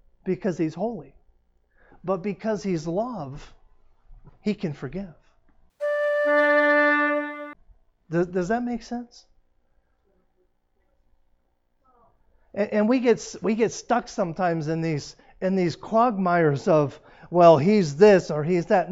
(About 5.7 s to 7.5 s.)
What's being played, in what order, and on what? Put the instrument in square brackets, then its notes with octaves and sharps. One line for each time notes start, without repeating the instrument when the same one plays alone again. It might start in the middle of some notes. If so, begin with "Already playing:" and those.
[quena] D5
[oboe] D4